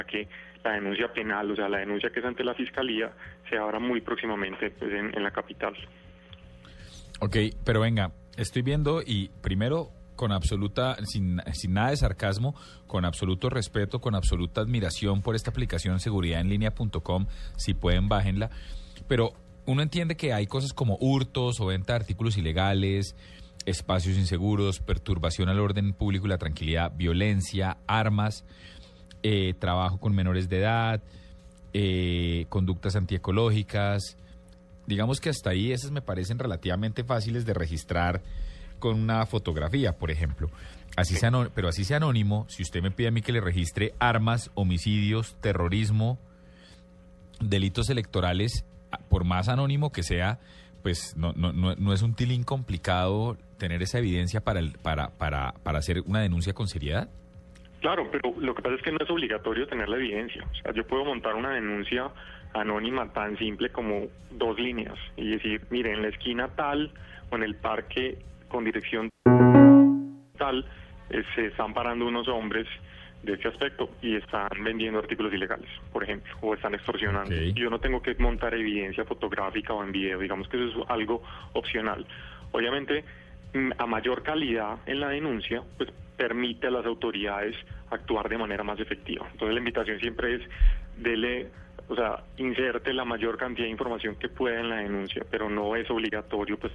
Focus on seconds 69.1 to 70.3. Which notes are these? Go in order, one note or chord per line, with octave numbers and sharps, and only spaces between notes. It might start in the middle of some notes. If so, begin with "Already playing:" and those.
B2
B2
C#4